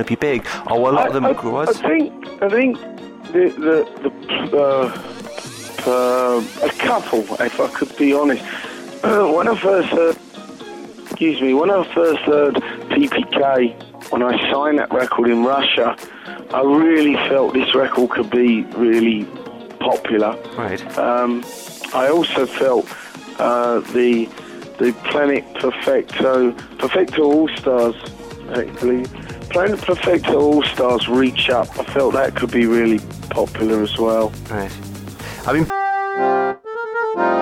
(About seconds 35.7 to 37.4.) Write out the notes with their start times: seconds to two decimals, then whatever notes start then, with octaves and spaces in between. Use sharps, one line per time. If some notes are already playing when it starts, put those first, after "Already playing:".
Already playing: G4
36.16 C3 G3 C4 F4
36.65 A4
36.75 A#4
36.84 A4
36.93 A#4
37.02 A4
37.16 A2 G3 C4 D#4 F4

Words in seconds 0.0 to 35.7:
to be big, or were a lot I, of them I, was? I think I think the the, the uh, uh, a couple, if I could be honest. Uh, when I first heard, excuse me, when I first heard PPK, when I signed that record in Russia, I really felt this record could be really popular. Right. Um, I also felt uh, the the Planet Perfecto Perfecto All Stars actually Planet Perfecto All Stars reach up. I felt that could be really popular as well. Right. I mean,